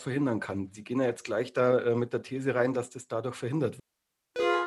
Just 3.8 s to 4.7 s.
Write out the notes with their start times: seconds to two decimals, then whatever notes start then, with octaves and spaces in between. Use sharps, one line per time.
4.36 F4 G#4 B4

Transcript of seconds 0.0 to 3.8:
verhindern kann. Sie gehen ja jetzt gleich da äh, mit der These rein, dass das dadurch verhindert